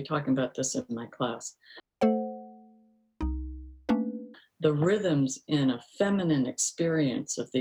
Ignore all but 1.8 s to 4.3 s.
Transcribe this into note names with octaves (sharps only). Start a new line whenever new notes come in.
A3 A4 C5 F#5
C2 D#4
A3 A#3 C#4 D4 B4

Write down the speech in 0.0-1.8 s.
talking about this in my class,